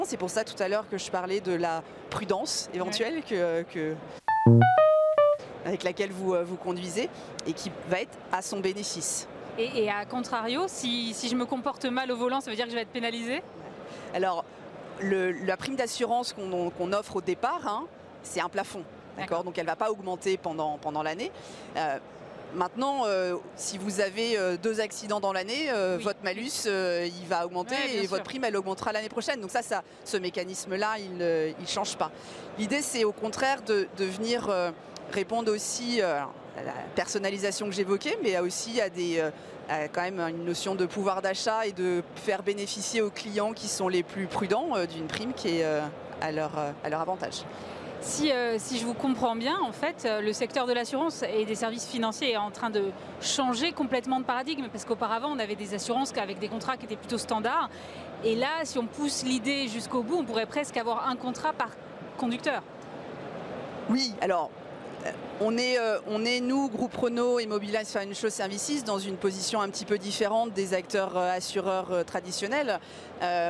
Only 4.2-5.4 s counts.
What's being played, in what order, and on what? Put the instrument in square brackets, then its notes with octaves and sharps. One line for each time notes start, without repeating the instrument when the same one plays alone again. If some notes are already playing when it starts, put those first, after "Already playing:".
[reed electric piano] A5
A#2
F#5
D#5
D5